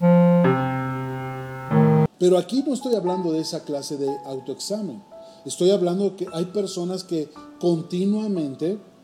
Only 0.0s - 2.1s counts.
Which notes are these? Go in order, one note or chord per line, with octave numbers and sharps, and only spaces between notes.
F3
C3
A2 D#3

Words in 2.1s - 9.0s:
Pero aquí no estoy hablando de esa clase de autoexamen. Estoy hablando que hay personas que continuamente